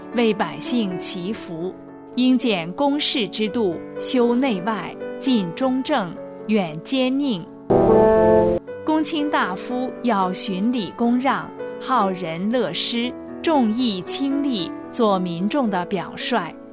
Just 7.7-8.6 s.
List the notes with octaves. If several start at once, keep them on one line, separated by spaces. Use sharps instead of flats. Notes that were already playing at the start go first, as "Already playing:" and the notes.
Already playing: E2 B2 G3
A3
A2 F3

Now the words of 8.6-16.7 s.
公卿大夫要循礼恭让，好仁乐施，重义轻利。”做民众的表率，